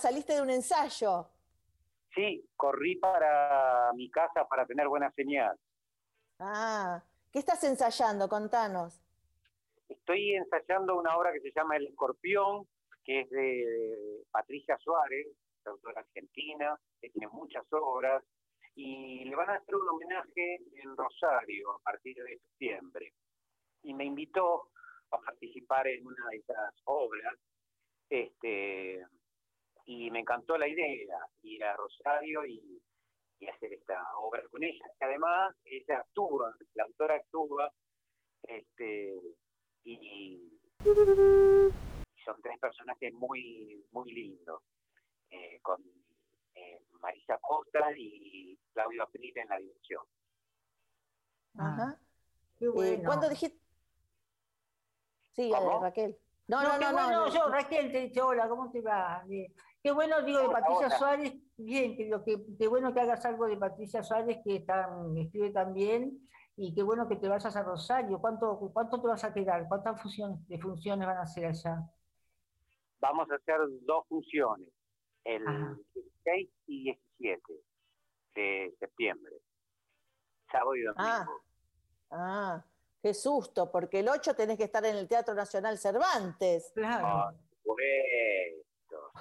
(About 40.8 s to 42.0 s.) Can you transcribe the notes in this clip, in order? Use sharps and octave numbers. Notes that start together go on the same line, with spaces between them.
G#4
G#4
G4
G4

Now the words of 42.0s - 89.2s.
son tres personajes muy, muy lindos, eh, con eh, Marisa Costa y Claudio April en la dirección. Ajá. Qué eh, ¿Cuándo dijiste? Sí, Raquel. No, no, no, no, yo, Raquel, te dicho, hola, ¿cómo te va? Qué bueno, digo, de Patricia Suárez, bien, que, lo que, qué bueno que hagas algo de Patricia Suárez, que está, escribe también, y qué bueno que te vayas a Rosario. ¿Cuánto, cuánto te vas a quedar? ¿Cuántas funciones, de funciones van a hacer allá? Vamos a hacer dos funciones el 16 y 17 de septiembre, sábado y domingo. Ah, ah, qué susto, porque el 8 tenés que estar en el Teatro Nacional Cervantes. Claro. Por supuesto,